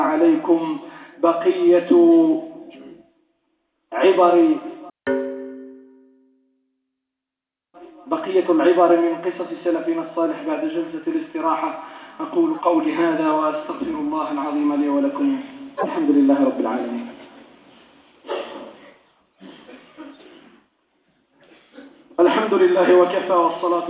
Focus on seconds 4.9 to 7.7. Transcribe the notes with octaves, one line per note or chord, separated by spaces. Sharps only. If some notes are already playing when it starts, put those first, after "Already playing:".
C4 G4 A4 C#5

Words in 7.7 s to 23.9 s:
بقية العبر من قصص سلفنا الصالح بعد جلسة الاستراحة. أقول قولي هذا وأستغفر الله العظيم لي ولكم. الحمد لله رب العالمين. الحمد لله وكفى والصلاة